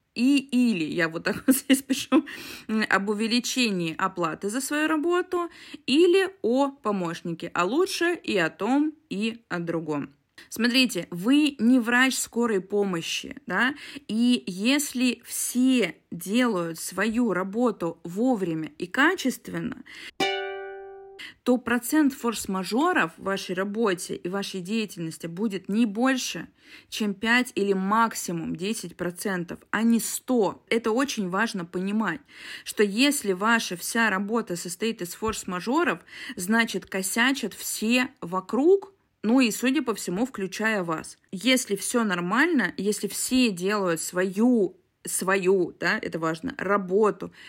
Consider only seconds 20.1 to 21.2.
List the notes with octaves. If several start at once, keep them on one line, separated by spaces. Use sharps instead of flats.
G4 D5 F#5